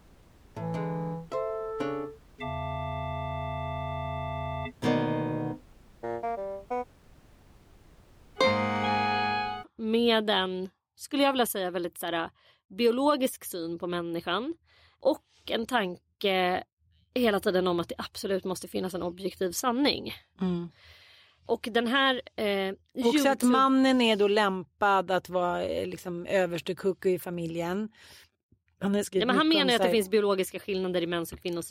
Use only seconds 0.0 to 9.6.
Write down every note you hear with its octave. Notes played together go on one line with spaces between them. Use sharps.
A2 E3
D3 G#3
A4 C5 E5
C#3 D4 C#5
E2 C#3 E5 F5 A5 D6
D2 B2 D#3 A#3 B3 D5
A#2
A#3
G3
B3
G#2 A#3 G#4 C5 F#5
G#5